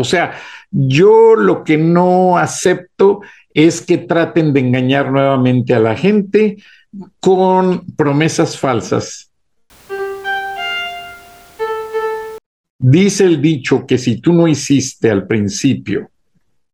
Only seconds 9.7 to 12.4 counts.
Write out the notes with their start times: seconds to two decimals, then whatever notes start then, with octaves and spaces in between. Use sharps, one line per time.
9.90 G4
10.24 G5
10.57 F5
11.60 A4
11.94 A4